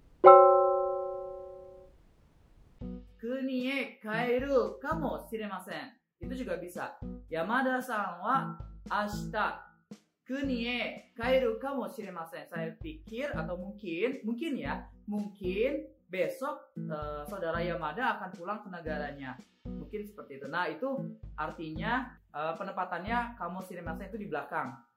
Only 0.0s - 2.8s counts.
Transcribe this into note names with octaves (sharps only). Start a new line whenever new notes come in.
F#4 C5 C#5 G5 C6 E6